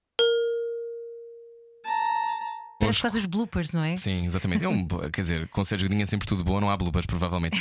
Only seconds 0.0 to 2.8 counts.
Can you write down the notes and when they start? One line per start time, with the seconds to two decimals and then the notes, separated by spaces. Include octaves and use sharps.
0.19 A#4
1.84 A5 A#5